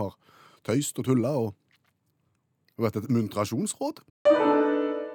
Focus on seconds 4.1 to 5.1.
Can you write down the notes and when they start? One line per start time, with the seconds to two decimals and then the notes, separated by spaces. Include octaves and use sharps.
4.25 D5
4.30 D#4
4.35 B4
4.40 A4
4.44 D4